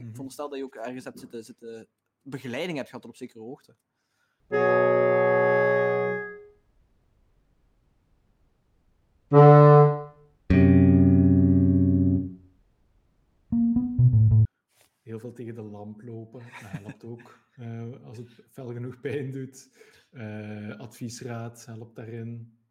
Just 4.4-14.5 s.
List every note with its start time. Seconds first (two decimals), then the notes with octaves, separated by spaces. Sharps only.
4.53 B2 F#3 G#4
9.33 D3
10.50 F#2 C3
13.52 A#3
13.76 B3
13.99 B2
14.13 A2
14.31 A2